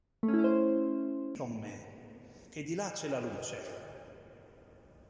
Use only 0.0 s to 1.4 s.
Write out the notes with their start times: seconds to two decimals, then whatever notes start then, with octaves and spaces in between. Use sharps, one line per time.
0.23 A3
0.28 C#4
0.34 E4
0.39 C#4
0.44 C5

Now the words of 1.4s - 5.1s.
con me, che di là c'è la luce.